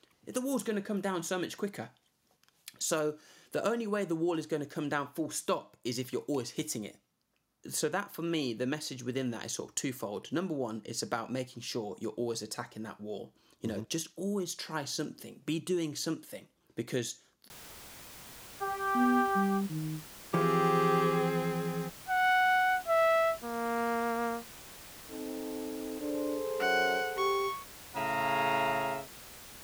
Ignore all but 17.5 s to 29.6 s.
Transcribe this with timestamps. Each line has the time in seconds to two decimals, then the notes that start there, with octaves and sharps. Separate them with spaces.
18.61 G4
18.95 B3
19.35 G3
19.70 D#3
20.34 E3 F3 C4 G4 G#4
22.09 F#5
22.88 E5
23.44 A#3
25.09 C4 D#4 A4
26.00 D4 G#4 A4 C5
26.60 F#2 F#5
27.17 G4 C#6
27.95 A2 C#3 G#4 E5 F5 A#5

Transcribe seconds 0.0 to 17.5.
the wall's going to come down so much quicker. So the only way the wall is going to come down full stop is if you're always hitting it. So that for me, the message within that is sort of twofold. Number one, it's about making sure you're always attacking that wall. You know, mm-hmm. just always try something, be doing something because